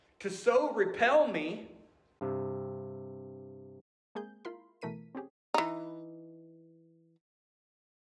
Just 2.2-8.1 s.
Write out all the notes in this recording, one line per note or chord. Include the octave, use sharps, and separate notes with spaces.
G2 C3
G#3 A#3 C4 G#4 G6
E4 F4 A#4 B5 C6
B2 E3 A3 A#4 B6 D#7
C4 C#4 G4 G#4
E3 D#4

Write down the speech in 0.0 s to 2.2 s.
to so repel me